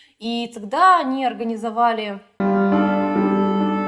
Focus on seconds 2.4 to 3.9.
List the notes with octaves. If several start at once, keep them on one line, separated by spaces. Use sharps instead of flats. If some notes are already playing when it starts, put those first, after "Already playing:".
Already playing: G3 F4
D4 A4
G3
D4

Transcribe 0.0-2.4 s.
И тогда они организовали